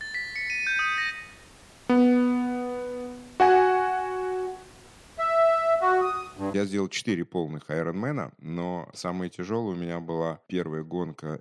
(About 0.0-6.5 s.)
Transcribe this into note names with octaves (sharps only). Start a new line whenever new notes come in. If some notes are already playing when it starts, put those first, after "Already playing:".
A6
B6
C#7
D#7
G6
D#6
A#6
B3
F#4 F#5 G#5
E5
F#4
D#6
G2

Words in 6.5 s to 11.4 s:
я сделал четыре полных Ironman, но самая тяжелая у меня была первая гонка,